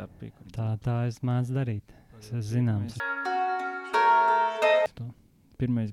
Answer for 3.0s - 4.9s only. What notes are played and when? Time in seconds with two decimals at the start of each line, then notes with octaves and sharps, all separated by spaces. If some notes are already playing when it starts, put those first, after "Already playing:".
Already playing: C#4 A#4
3.25 F#4
3.59 C#4
3.94 A3 A#4 C#5
4.28 A4
4.62 A4 C5 D#5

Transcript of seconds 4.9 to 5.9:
ar to. Pirmais